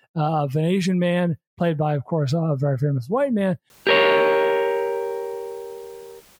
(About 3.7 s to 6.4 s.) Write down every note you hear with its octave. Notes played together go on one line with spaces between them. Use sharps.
G4 A#4 C#5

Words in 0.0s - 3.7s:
uh, of an Asian man, played by, of course, a very famous white man.